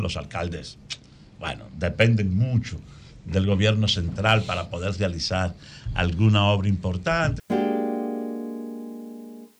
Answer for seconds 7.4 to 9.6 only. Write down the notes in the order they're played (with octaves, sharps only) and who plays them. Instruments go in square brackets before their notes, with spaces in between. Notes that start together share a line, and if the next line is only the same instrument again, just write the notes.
[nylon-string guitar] G#3 A#3 D4 F#4 G4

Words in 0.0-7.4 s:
los alcaldes, bueno, dependen mucho del gobierno central para poder realizar alguna obra importante.